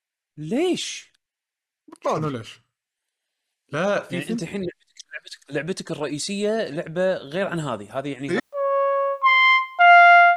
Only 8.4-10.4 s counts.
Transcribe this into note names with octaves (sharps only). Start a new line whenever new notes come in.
C#5
C6
F5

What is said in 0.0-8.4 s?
ليش؟ ما شنو. ليش؟ لا في يعني أنت الحين لعبتك لعبتك, لعبتك الرئيسية لعبة غير عن هذه هذه يعني